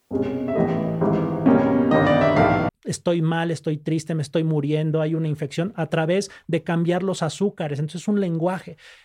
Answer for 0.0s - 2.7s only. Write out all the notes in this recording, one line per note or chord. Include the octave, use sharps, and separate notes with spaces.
C2 B2 G#3 C#4
E5
A1 A2 E3 A3 D#5
G#1 G#2 E3
C#2 B2 G3 A#3 C#4
G1 G2 D#3 D#5
D5
E5
B1 A2 E3 A3 F5